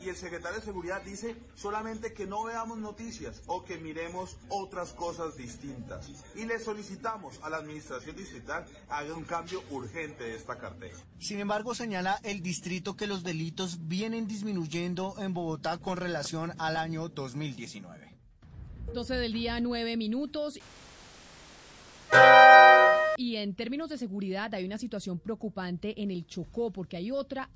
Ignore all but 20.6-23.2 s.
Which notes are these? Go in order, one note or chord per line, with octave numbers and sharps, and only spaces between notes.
F#3 C4 B4 D#5 G5